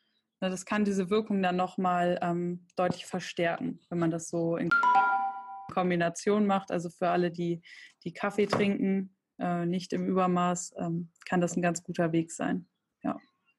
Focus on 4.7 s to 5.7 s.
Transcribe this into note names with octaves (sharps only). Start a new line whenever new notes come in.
F6
B5
G5